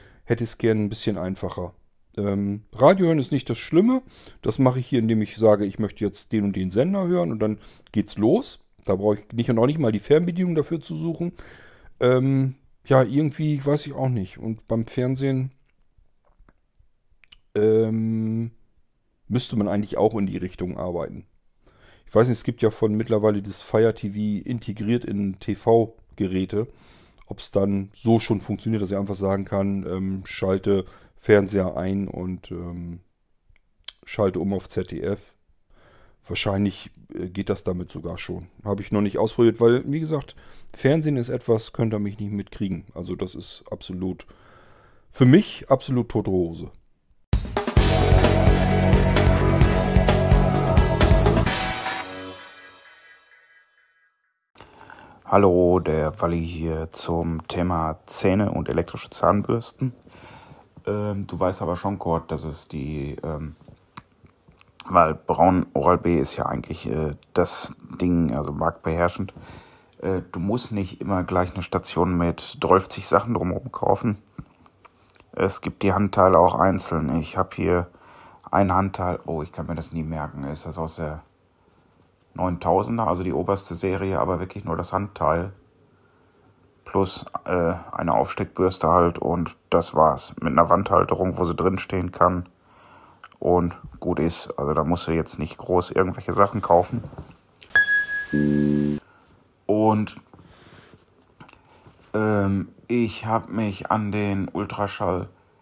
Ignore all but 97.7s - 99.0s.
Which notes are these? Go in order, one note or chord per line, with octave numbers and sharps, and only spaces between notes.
G#6
D2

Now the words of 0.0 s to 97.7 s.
hätte ich es gerne ein bisschen einfacher. Ähm, Radio hören ist nicht das Schlimme. Das mache ich hier, indem ich sage, ich möchte jetzt den und den Sender hören und dann geht's los. Da brauche ich nicht und auch nicht mal die Fernbedienung dafür zu suchen. Ähm, ja, irgendwie weiß ich auch nicht. Und beim Fernsehen ähm, müsste man eigentlich auch in die Richtung arbeiten. Ich weiß nicht, es gibt ja von mittlerweile das Fire TV integriert in TV-Geräte ob es dann so schon funktioniert, dass ich einfach sagen kann, ähm, schalte Fernseher ein und ähm, schalte um auf ZDF. Wahrscheinlich äh, geht das damit sogar schon. Habe ich noch nicht ausprobiert, weil, wie gesagt, Fernsehen ist etwas, könnt ihr mich nicht mitkriegen. Also das ist absolut, für mich absolut tote Hose. Hallo, der Walli hier zum Thema Zähne und elektrische Zahnbürsten. Ähm, du weißt aber schon, Kurt, dass es die, ähm, weil Braun Oral B ist ja eigentlich äh, das Ding, also marktbeherrschend. Äh, du musst nicht immer gleich eine Station mit 30 Sachen drumherum kaufen. Es gibt die Handteile auch einzeln. Ich habe hier ein Handteil, oh, ich kann mir das nie merken. Ist das aus der 9000er, also die oberste Serie, aber wirklich nur das Handteil. Plus äh, eine Aufsteckbürste halt und das war's. Mit einer Wandhalterung, wo sie drin stehen kann. Und gut ist. Also da musst du jetzt nicht groß irgendwelche Sachen kaufen.